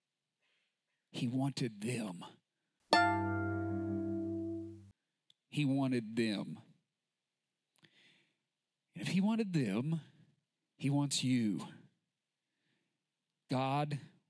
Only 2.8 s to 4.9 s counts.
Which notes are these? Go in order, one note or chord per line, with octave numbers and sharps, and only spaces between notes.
G2 E4 G4 F5 A5 F6